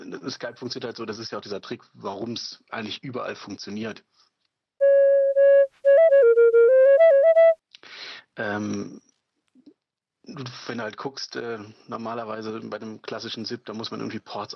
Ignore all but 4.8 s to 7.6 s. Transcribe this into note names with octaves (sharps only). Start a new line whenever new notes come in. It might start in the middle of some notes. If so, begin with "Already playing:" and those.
Already playing: C#5
C#5
C#5
E5
C#5
A#4
A#4
A#4
C5
C#5
E5
C#5
E5
E5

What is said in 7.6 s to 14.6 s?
Ähm, wenn du halt guckst, äh, normalerweise bei einem klassischen SIP, da muss man irgendwie Ports